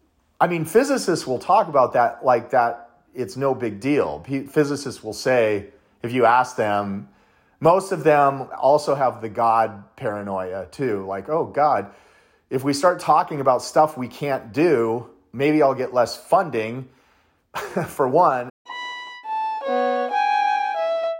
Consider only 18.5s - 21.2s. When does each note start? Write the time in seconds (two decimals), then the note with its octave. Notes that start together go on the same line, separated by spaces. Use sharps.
18.68 B5
19.26 A5
19.63 B3 C#5
20.12 G5 G#5
20.77 E5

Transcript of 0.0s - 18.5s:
I mean, physicists will talk about that like that it's no big deal. Physicists will say if you ask them, most of them also have the God paranoia too. Like, oh, God, if we start talking about stuff we can't do, maybe I'll get less funding, for one.